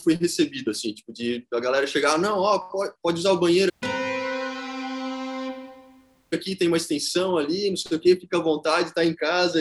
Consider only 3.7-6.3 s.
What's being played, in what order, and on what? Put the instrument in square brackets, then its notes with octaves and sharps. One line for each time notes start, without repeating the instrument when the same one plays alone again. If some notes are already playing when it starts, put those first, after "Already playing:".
[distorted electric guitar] C4 [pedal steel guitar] B4 [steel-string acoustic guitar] C5 A#5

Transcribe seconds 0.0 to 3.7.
fui recebido, assim, tipo, de a galera chegar, não, ó, pode, pode usar o banheiro